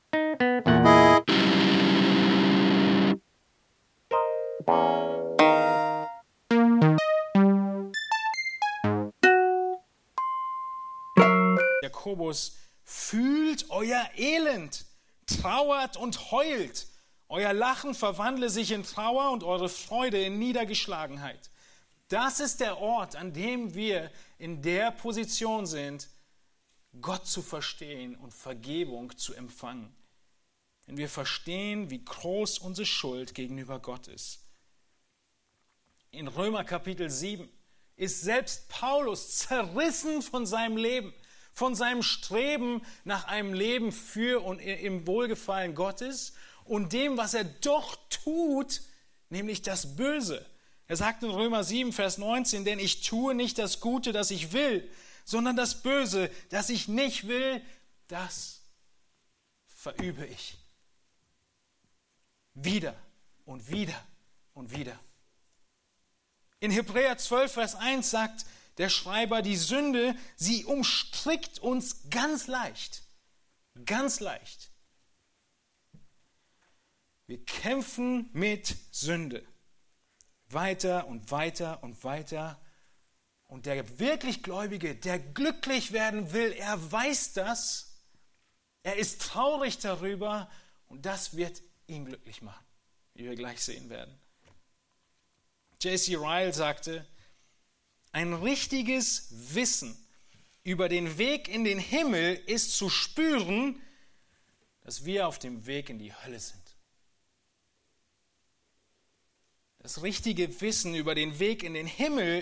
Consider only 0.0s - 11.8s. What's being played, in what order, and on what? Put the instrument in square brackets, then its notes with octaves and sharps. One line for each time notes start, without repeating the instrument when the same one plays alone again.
[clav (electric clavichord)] D#4
B3
[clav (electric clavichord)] E2 A#2 F#5 [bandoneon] A3
[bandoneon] E4 G#4 D#5
[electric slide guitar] F#3 G3 C#4 D#4 E4 G4
[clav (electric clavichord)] A#4 C5 D#5
[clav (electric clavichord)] E2 [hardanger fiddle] A#3 C#4
[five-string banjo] D#3 [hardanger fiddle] F5 A#5
[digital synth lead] A#3
D#3
D#5
G3
A6
A5
C7
G#5
G#2
[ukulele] F#4
[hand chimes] C6
[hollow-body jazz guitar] F#3 A#4 E5 [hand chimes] C#6 E6 C7
[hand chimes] C5 F#6 D7